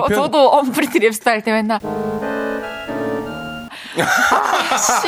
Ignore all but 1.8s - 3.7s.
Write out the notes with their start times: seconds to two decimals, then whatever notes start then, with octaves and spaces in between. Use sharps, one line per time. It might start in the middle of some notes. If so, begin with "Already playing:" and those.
1.83 G#2 D#3 G#3 A3
2.21 A3 C#4 B4 C5 D5 D#5
2.62 E5 G#5 F6
2.87 A#2 D3 A3 C#4 D#4 D5
3.26 D#2 F6